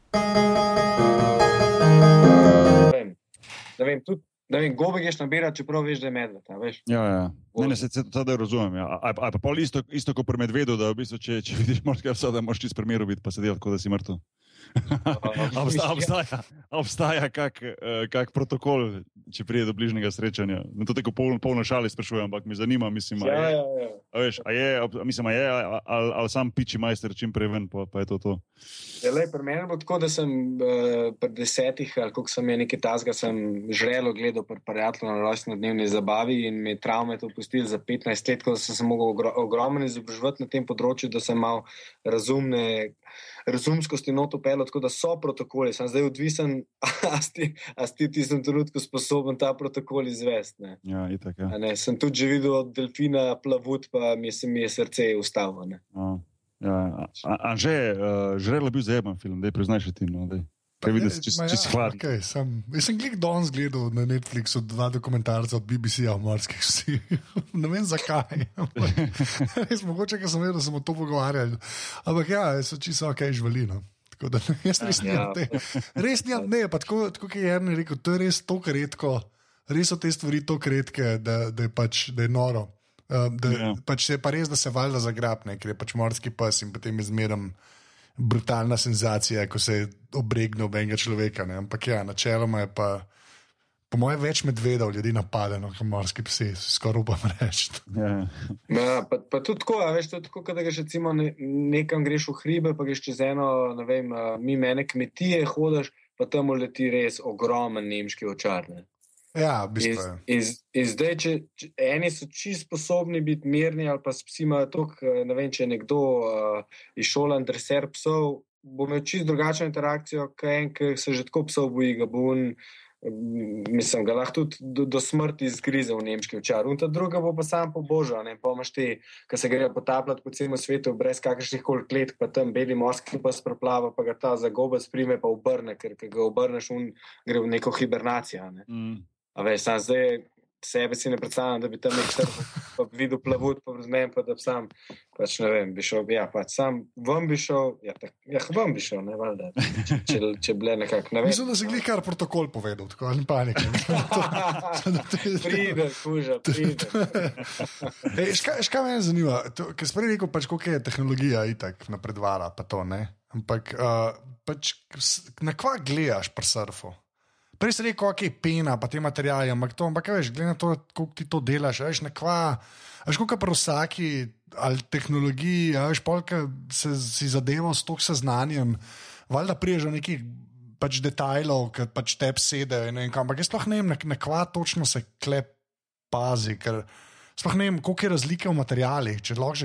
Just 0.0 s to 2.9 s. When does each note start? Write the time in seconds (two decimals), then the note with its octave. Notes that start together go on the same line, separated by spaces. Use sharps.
0.14 G#3
0.35 G#3
0.55 G#3
0.77 G#3
0.98 A#2
1.18 A#2
1.40 G#3 G#5
1.60 G#3
1.81 D#3
2.02 G#3
2.23 F2
2.43 F2
2.65 D#3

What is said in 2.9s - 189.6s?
vem. Ne vem tudi Da vem, gobe greš nabirati, čeprav veš, da je medved. Ja, ja. Ne, ne, se to da razumem. Ja. A, a pa isto, isto kot pri medvedu, da v bistvu, če, če vidiš morskega psa, da moraš čist primeru biti, pa se dela tako, da si mrtev. obstaja obstaja, obstaja kak, uh, kak protokol, če pride do bližnjega srečanja. Ne to tako polno, polno šali sprašujem, ampak me zanima, mislim, ja, je, ja, ja. A veš, a je, mislim, a je, ali, ali sam piči majster čim prej ven, pa, pa je to to. Ja, lej, pri meni bo tako, da sem uh, pri desetih, ali koliko sem je nekaj tazga, sem žrelo gledal pri prijatelju na rojstni dnevni zabavi in me travme to pustili za 15 let, ko sem se mogel ogro, ogromno izobraževati na tem področju, da sem mal razumne, razumskosti noto pel tako da so protokoli, sem zdaj odvisen, ali si ti v tem trenutku sposoben ta protokol izvesti. Ja, itak, ja. Sem tudi že videl od delfina plavut, pa mi, se, mi je srce ustavilo. Ja, Anže, uh, žrelo bi zajeman film, da je priznaš ti. No, Kaj vidiš, če, si hladen? Okay, sem, jaz sem gledal danes gledal na Netflixu dva dokumentarca od BBC-ja o morskih vsi. ne vem zakaj. Res mogoče, ker sem vedel, da smo to pogovarjali. Ampak ja, so čisto ok, žvalino. Tako da jaz res ja. nimam te. Res nimam, ne, pa tako, tako je Jarni rekel, to je res tako redko, res so te stvari tako redke, da, da, je pač, da je noro. Uh, da, ja. pač je pa res, da se valjda zagrabne, ker je pač morski pes in potem izmeram brutalna senzacija, ko se obregne ob enega človeka. Ne. Ampak ja, načeloma je pa. Po mojem, več medvedov ljudi napade, kot morski psi, skoraj upam reči. Ja, pa, pa tudi tako, veš, tudi tako, da greš ne, nekam greš v hribe, pa greš čez eno, ne vem, mi mene kmetije hodiš, pa tam leti res ogromen nemški očarne. Ja, v bistvu. In, in, in zdaj, če, če eni so čisto sposobni biti mirni, ali pa psi imajo to, ne vem, če je nekdo uh, izšolan, dreser psov, bo imel čisto drugačno interakcijo, kot en, ki se že tako psov boji, ga bo on mislim, ga lahko tudi do, do smrti zgrize v nemški očar. In ta druga bo pa sam pobožal, ne pa imaš te, ki se grejo potapljati po celem svetu, brez kakršnih koli klet, pa tam beli morski pa sproplava, pa ga ta zagobec prime, pa obrne, ker ga obrneš in gre v neko hibernacijo. Ne. Mm. A veš, sam zdaj sebe si ne predstavljam, da bi tam nek strp videl plavut, pa razumem, pa da bi sam, pač ne vem, bi šel, ja, pač sam vam bi šel, ja, tak, ja vam bi šel, ne, valjda, če, če, če ble nekako, ne vem. Mislim, da si gli kar protokol povedal, tako, ali panika. pride, kuža, pride. Ej, ška, ška me zanima, ker sem prej rekel, pač, koliko je tehnologija itak napredvala, pa to, ne, ampak, uh, pač, na kva gledaš pri surfu? Prej si rekel, ok, pena, pa te materiale, ampak to, ampak veš, glede na to, kako ti to delaš, veš, nekva, veš, kako pri vsaki ali tehnologiji, veš, polka se si zadeval s toliko seznanjem, valjda priješ do nekih pač detajlov, ki pač te sedejo in nekam, ampak jaz sploh ne vem, nekva točno se klep pazi, ker sploh ne vem, koliko je razlike v materialih, če lahko